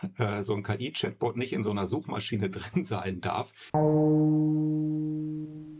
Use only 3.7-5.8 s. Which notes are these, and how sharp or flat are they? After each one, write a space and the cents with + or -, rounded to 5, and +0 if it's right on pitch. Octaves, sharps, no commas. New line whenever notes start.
D#3 -20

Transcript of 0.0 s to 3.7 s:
äh, so ein KI-Chatbot nicht in so einer Suchmaschine drin sein darf,